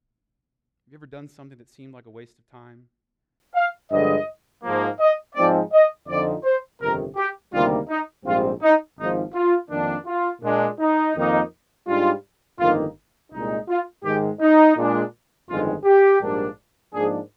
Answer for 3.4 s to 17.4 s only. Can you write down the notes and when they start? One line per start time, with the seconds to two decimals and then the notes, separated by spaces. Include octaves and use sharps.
3.55 F5
3.90 G2 D3 F3 G#3 D#5
4.63 G#2 F3 A#3
5.00 D#5
5.35 G#2 F3 G#3 C4 D#4 D5
5.72 D#5
6.08 F2 D3 F3 C4 D#4 D5
6.44 C5
6.81 G1 F2 C3 D#3 A#4
7.17 G4
7.52 D2 C3 D#3 G3 A#3 F4
7.89 D#4
8.25 A#1 G#2 G3 C4 F4
8.62 D#4
8.97 G#1 G#2 F3 D#4
9.33 F4
9.70 F2 D#3 A#3 D4
10.06 F4
10.42 A#2 G#3 D4
10.79 D#4
11.15 F2 D#3 A#3 D#4
11.87 G#2 G3 D4 F4
12.59 G1 F2 D#3 A#3 D#4 F4
13.32 C2 A#2 G#3 D#4
13.68 F4
14.03 G#2 D#3 G#3 G4
14.40 D#4
14.76 A#2 G#3 D4
15.49 G1 F2 D#3 G#3 F4
15.84 G4
16.21 A#1 G#2 G3 A#3 D4
16.93 G#2 F3 A#3 D4 G#4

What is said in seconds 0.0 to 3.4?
Have you ever done something that seemed like a waste of time?